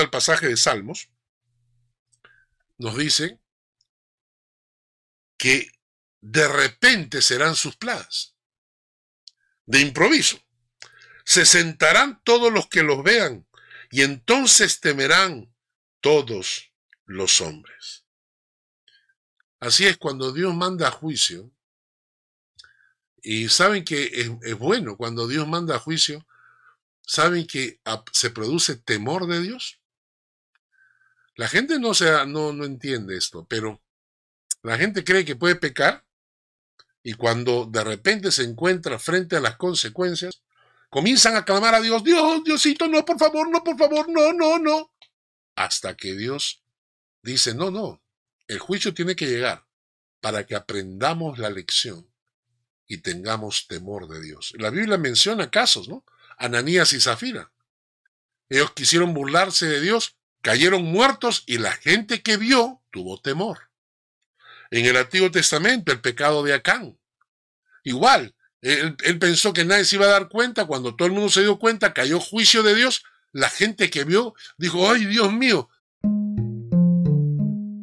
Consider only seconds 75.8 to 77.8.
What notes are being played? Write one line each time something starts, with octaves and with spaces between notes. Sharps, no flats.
G#3
A#2
F3
D3
G#3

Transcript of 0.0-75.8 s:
al pasaje de Salmos, nos dice que de repente serán sus plagas, de improviso. Se sentarán todos los que los vean y entonces temerán todos los hombres. Así es cuando Dios manda juicio. Y saben que es, bueno cuando Dios manda juicio. Saben que se produce temor de Dios. La gente no, sea, no, no entiende esto, pero la gente cree que puede pecar y cuando de repente se encuentra frente a las consecuencias, comienzan a clamar a Dios, Dios, Diosito, no, por favor, no, por favor, no, no, no. Hasta que Dios dice, no, no, el juicio tiene que llegar para que aprendamos la lección y tengamos temor de Dios. La Biblia menciona casos, ¿no? Ananías y Zafira. Ellos quisieron burlarse de Dios cayeron muertos y la gente que vio tuvo temor. En el Antiguo Testamento, el pecado de Acán. Igual, él, pensó que nadie se iba a dar cuenta, cuando todo el mundo se dio cuenta, cayó juicio de Dios, la gente que vio dijo, ay Dios mío,